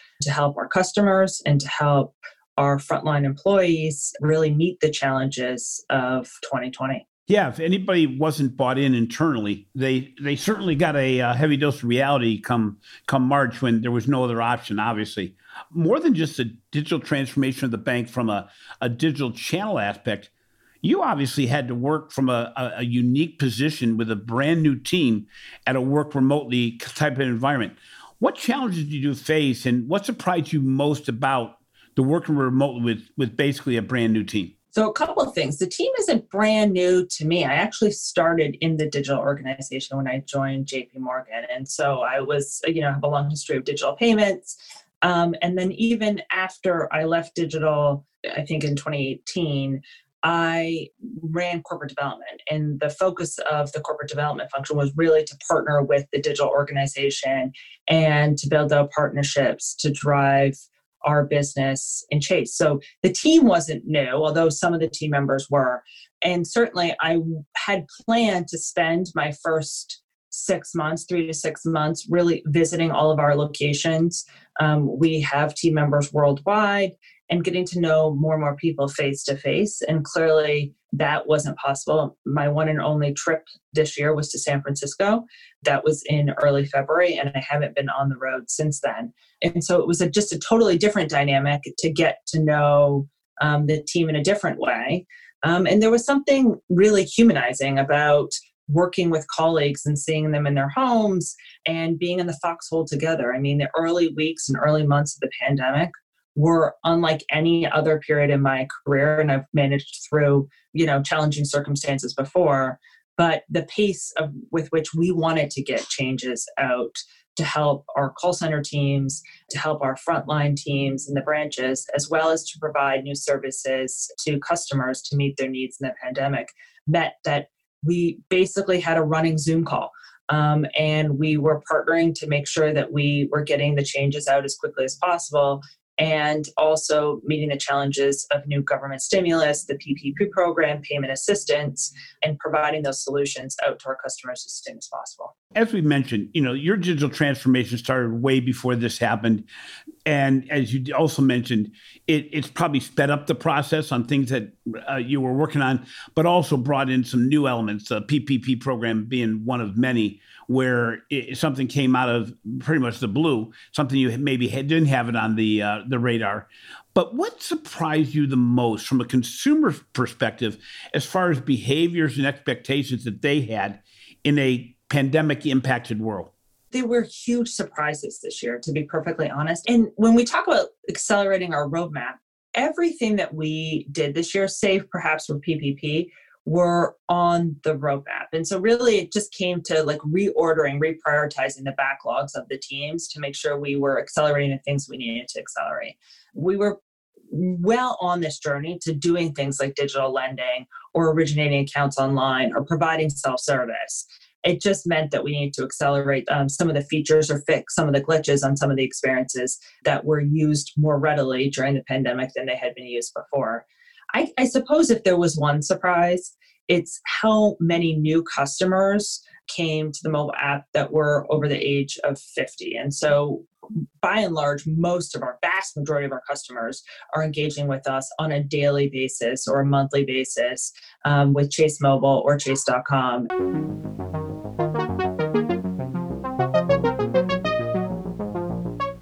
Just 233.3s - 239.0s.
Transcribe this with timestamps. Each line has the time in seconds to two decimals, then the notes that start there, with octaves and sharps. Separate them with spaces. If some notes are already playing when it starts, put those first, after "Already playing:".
Already playing: F#4
233.39 F#2
233.54 D#3
233.68 G#1
233.84 G#1
233.99 F#2
234.13 D#3
234.29 G#1
234.44 G#1
234.59 D#3 F4
234.74 A#3 F#4
234.89 F#2
234.99 F#4
235.04 F#2
235.19 D#3 A#4
235.34 A#3 G#4
235.49 F#2 F4
235.64 F#2
235.79 C3
235.94 F3
236.09 C2
236.24 C4
236.39 C3 F#4
236.54 F3 D#5
236.69 C2 C#5
236.84 C4 A#4
236.99 A#2 G#4
237.14 F#3 C5
237.29 A#1 C#5
237.45 A#1 D#5
237.59 A#2
237.74 F#3
237.89 A#1
238.04 A#1
238.19 G#2
238.35 F3
238.49 A#1
238.65 A#1
238.80 C#5